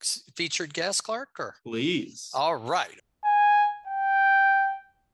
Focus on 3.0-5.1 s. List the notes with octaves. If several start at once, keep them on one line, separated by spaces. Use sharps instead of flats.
G#5
G5